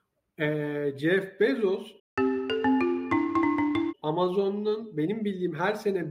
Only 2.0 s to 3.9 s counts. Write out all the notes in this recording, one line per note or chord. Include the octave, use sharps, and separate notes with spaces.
C4 G4
A4
C4
F4
D4 E4
E4
D4
D4
E4